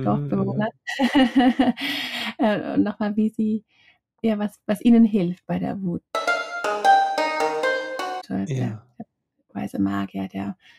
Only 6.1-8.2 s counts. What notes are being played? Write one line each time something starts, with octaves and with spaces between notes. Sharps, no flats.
E5
F5
G#3
G5
D#4
D#3
C5
F#4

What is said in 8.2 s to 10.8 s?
Der, ja. der weise Magier, der